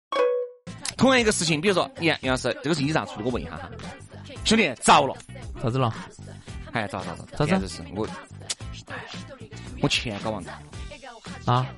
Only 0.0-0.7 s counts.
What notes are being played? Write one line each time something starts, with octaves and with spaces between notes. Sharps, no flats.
B4 C#5 C#6